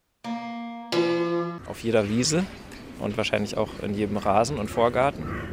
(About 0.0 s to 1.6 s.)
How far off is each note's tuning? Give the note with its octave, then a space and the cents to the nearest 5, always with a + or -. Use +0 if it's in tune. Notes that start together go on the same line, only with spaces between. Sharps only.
A#3 +5
F3 -40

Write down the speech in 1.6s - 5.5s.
Auf jeder Wiese und wahrscheinlich auch in jedem Rasen und Vorgarten